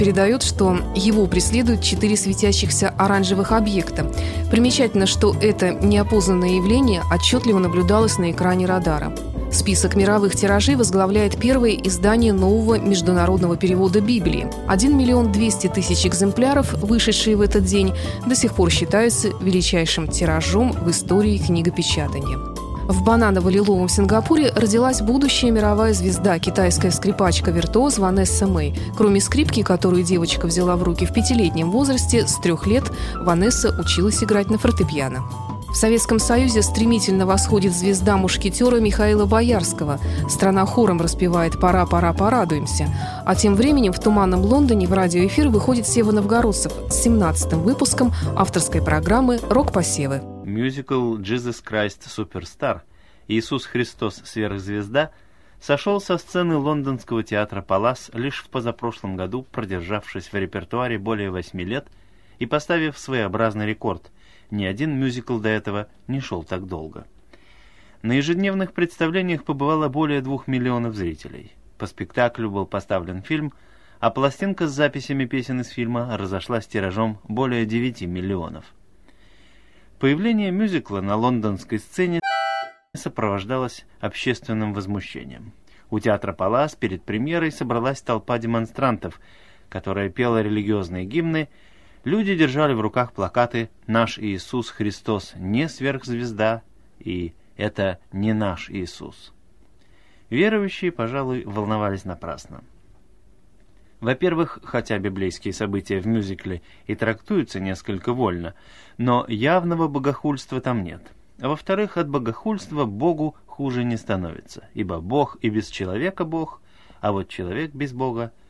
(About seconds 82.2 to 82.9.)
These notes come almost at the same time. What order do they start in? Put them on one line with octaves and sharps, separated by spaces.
G5 F#6 E5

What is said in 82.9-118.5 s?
сопровождалось общественным возмущением. У театра «Палас» перед премьерой собралась толпа демонстрантов, которая пела религиозные гимны Люди держали в руках плакаты «Наш Иисус Христос не сверхзвезда» и «Это не наш Иисус». Верующие, пожалуй, волновались напрасно. Во-первых, хотя библейские события в мюзикле и трактуются несколько вольно, но явного богохульства там нет. Во-вторых, от богохульства Богу хуже не становится, ибо Бог и без человека Бог, а вот человек без Бога–